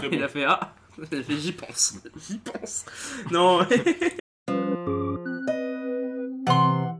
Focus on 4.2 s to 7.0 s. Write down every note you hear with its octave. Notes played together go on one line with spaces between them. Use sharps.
F3 G3 C#4 B4
G2 C#4 G#4 D6
C4 F#6
B4 D#5
C3 E3 F#5 C6